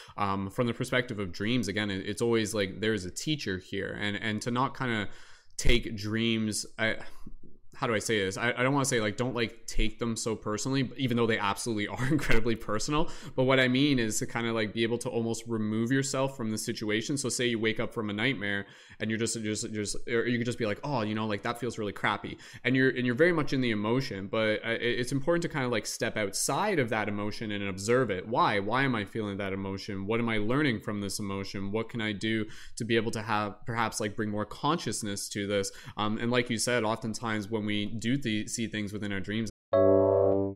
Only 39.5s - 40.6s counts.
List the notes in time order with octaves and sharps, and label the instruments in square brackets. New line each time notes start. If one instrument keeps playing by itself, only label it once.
[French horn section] G2 [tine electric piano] C#5 E5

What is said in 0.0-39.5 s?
Um, from the perspective of dreams again it's always like there's a teacher here and and to not kind of take dreams I, how do I say this? I, I don't want to say like don't like take them so personally, even though they absolutely are incredibly personal. But what I mean is to kind of like be able to almost remove yourself from the situation. So say you wake up from a nightmare and you're just just just or you could just be like, oh, you know, like that feels really crappy, and you're and you're very much in the emotion. But uh, it's important to kind of like step outside of that emotion and observe it. Why? Why am I feeling that emotion? What am I learning from this emotion? What can I do to be able to have perhaps like bring more consciousness to this? Um, and like you said, oftentimes when we do th- see things within our dreams